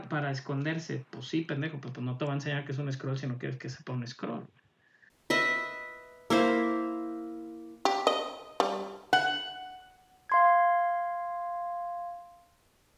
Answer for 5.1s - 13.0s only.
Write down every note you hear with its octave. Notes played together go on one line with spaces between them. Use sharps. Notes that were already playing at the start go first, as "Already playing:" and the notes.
B4 D#5 E5
A#3 E4 C5 F5
G4
D#5
G3
F#5
F5 C6 G#6